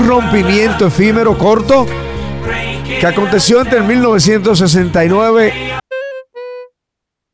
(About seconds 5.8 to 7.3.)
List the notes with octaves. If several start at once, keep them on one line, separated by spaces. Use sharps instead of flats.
C5
C#5
C5
B4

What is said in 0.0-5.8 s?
rompimiento efímero corto que aconteció entre el 1969